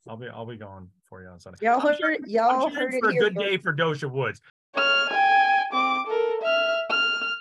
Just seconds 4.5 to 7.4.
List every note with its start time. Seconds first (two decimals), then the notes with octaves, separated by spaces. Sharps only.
4.74 C#5 F6
5.09 G5 G#5
5.73 C4 D6
6.07 A4 A#4
6.41 E5 F6
6.90 F6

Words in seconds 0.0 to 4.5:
I'll be I'll be going for you on Sunday. Y'all heard cheering, y'all heard for a good day for Doshia Woods.